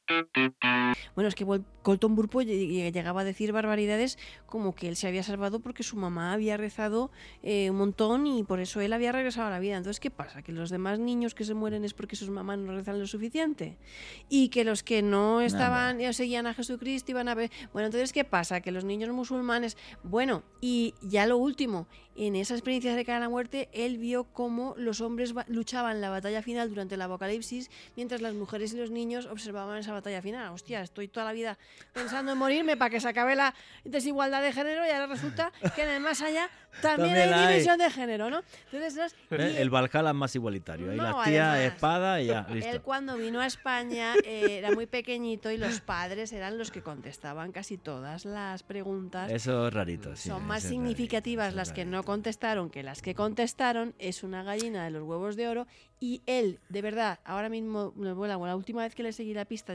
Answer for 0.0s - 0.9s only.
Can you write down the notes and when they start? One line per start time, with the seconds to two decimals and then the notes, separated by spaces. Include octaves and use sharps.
0.10 E3
0.37 C3
0.64 B2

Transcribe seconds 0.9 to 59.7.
Bueno, es que Colton Burpo llegaba a decir barbaridades como que él se había salvado porque su mamá había rezado... Eh, un montón y por eso él había regresado a la vida. Entonces, ¿qué pasa? ¿Que los demás niños que se mueren es porque sus mamás no rezan lo suficiente? Y que los que no estaban, no, seguían a Jesucristo iban a ver... Bueno, entonces, ¿qué pasa? Que los niños musulmanes... Bueno, y ya lo último, en esa experiencia cercana a la muerte, él vio cómo los hombres luchaban la batalla final durante el apocalipsis, mientras las mujeres y los niños observaban esa batalla final. Hostia, estoy toda la vida pensando en morirme para que se acabe la desigualdad de género y ahora resulta que en el más allá también, hay de género, ¿no? Entonces, el Valhalla es más igualitario. Ahí la tía, espada y ya, listo. Él cuando vino a España eh, era muy pequeñito y los padres eran los que contestaban casi todas las preguntas. Eso es rarito, sí. Son más significativas las que no contestaron que las que contestaron. Es una gallina de los huevos de oro y él, de verdad, ahora mismo, bueno, la última vez que le seguí la pista,